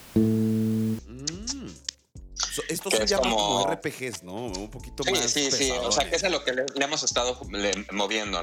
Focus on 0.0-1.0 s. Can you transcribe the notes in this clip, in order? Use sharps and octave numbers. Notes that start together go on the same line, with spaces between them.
A2